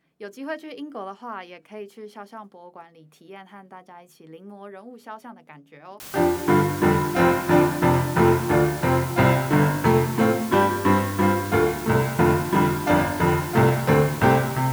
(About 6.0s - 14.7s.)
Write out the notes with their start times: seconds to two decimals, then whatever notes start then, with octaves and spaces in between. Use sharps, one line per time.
6.14 F2 F3 D4 G4
6.48 G2 D3 G3 F4
6.82 F1 F2 D3 G3
7.15 F1 F2 F3 C4 F4
7.49 F1 F2 D3 F3 D4
7.82 F1 F2 C3 F3 D4
8.16 F1 F2 C3 F3 A3
8.50 D2 D3 F3 D4 F4
8.82 F1 F2 C3 F3 C4
9.16 C2 C3 G3 C4 F4
9.51 G1 G2 D3
9.84 F2 C3 A3
10.18 A2 A3 C4 F4
10.51 G2 G3 D4 G4
10.85 G2 G3 C4
11.18 G2 G3 C4 F4
11.52 D2 D3 A3 F4
11.86 C2 C3 A3
12.19 F1 F2 D3 A3 F4
12.53 F1 F2 D3 G3
12.86 G1 F2 F3 D4 F4
13.20 F1 F2 D3
13.53 C2 C3 A3 F4
13.87 D2 D3 A3 C4
14.21 C2 C3 A3 C4 G4
14.56 C3